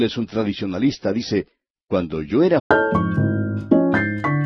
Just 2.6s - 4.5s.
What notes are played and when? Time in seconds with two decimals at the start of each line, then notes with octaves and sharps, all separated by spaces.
2.70 A4 C#5 D#5 A5 F6 G6
2.92 F2 G#2 C#6
3.17 G#1 A2
3.71 F3 C#4 D#5
3.93 G#2 G6 A6 C7
4.24 D3 C#6 B6